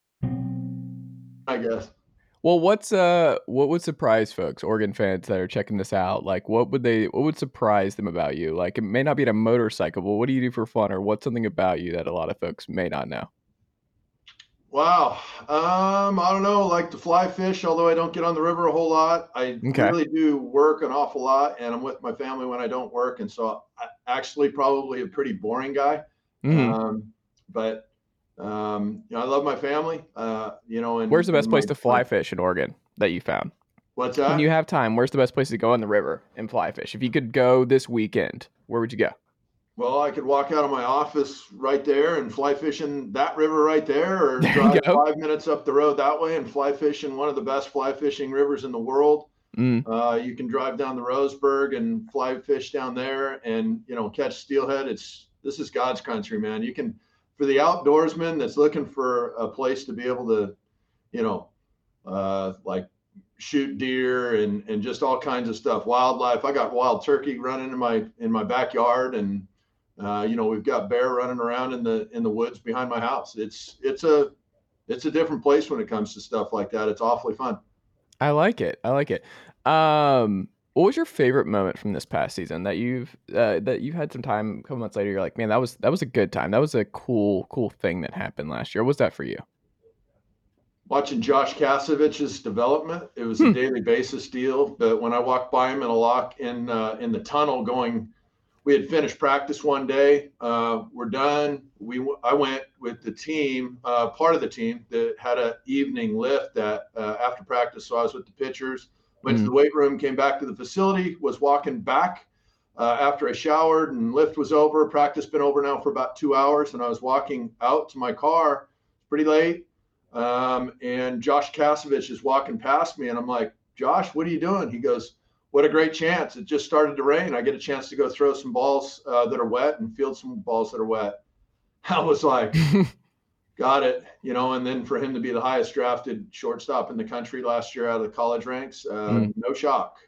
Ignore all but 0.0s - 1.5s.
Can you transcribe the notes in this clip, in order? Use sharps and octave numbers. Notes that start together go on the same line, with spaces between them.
B2 F#3 B3 C4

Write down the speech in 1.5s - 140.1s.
I guess. Well, what's uh what would surprise folks, Oregon fans that are checking this out? Like what would they what would surprise them about you? Like it may not be a motorcycle, but what do you do for fun or what's something about you that a lot of folks may not know? Wow. Um, I don't know. Like to fly fish, although I don't get on the river a whole lot. I Okay. really do work an awful lot, and I'm with my family when I don't work, and so I actually probably a pretty boring guy. Mhm. Um, but um, you know, I love my family. Uh, you know, and Where's the best place my- to fly fish in Oregon that you found? What's that? When you have time, where's the best place to go on the river and fly fish? If you could go this weekend, where would you go? Well, I could walk out of my office right there and fly fishing that river right there, or There drive five minutes up the road that way and fly fishing one of the best fly fishing rivers in the world. Mm. Uh, you can drive down the Roseburg and fly fish down there, and you know catch steelhead. It's this is God's country, man. You can for the outdoorsman that's looking for a place to be able to, you know, uh, like shoot deer and and just all kinds of stuff, wildlife. I got wild turkey running in my in my backyard, and uh, you know we've got bear running around in the in the woods behind my house. It's it's a it's a different place when it comes to stuff like that. It's awfully fun. I like it. I like it. Um, what was your favorite moment from this past season that you've uh, that you had some time a couple months later? You're like, man, that was that was a good time. That was a cool cool thing that happened last year. What was that for you? watching Josh Kasevich's development. It was Hmm. a daily basis deal. But when I walked by him in a lock in uh, in the tunnel, going, we had finished practice one day. Uh, we're done. We I went with the team, uh, part of the team that had an evening lift that uh, after practice. So I was with the pitchers. Went to Mhm. the weight room, came back to the facility, was walking back. Uh, after I showered and lift was over, practice been over now for about two hours, and I was walking out to my car, it's pretty late, um, and Josh Kasevich is walking past me, and I'm like, Josh, what are you doing? He goes, What a great chance. It just started to rain. I get a chance to go throw some balls uh, that are wet and field some balls that are wet. I was like, Got it. You know, and then for him to be the highest drafted shortstop in the country last year out of the college ranks, uh, Mm. no shock.